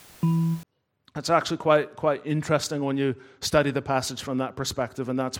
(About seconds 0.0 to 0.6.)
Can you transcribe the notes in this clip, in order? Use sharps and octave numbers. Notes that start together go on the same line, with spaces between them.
E3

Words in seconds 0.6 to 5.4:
It's actually quite, quite interesting when you study the passage from that perspective, and that's